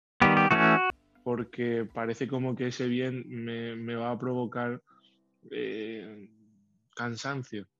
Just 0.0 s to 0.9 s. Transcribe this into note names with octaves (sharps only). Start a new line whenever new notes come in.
D#3 G3 B3 G4
G4
E3 A3 C#4 F#4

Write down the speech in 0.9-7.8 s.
porque parece como que ese bien me, me va a provocar eh, cansancio.